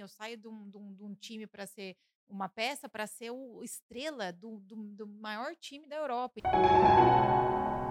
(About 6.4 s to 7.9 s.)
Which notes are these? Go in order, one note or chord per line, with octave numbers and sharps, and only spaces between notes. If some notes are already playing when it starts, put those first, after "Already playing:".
F#5
F#3 G#5
F#3 G#5
A5
C#2 G#5
B2 F#5